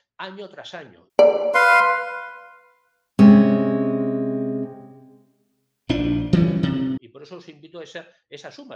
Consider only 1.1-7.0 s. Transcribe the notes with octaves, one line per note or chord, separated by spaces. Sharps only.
D5
B4 F5 C6
C3 G#3 C#4
A#1 F3 D4
E3 G3 C4 C#4
C3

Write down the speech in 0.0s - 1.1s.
año tras año.